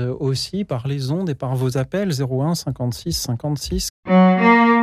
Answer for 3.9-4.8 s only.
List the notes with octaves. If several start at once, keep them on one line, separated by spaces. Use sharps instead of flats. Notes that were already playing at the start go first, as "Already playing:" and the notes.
F#3
A#3